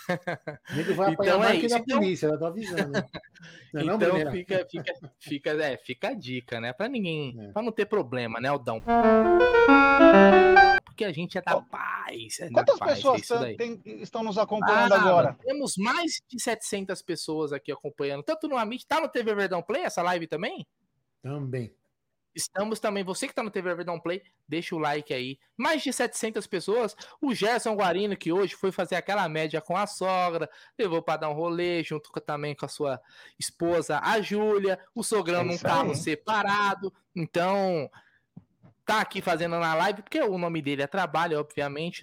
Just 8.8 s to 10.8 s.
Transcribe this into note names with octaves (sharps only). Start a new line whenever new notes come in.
A#3
A3
F4
B4
A#4
C#4
E4
G3
F#4
G5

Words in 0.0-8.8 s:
Nego vai então é isso. da então... polícia, eu tô avisando. Não é então não, fica, fica, fica, é, fica a dica, né? Para ninguém, é. para não ter problema, né, Aldão?